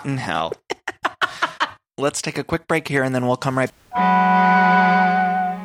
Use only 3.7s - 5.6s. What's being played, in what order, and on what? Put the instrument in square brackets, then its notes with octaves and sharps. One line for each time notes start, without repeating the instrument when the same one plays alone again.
[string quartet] F#3 G#3 [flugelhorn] F#5 [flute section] B5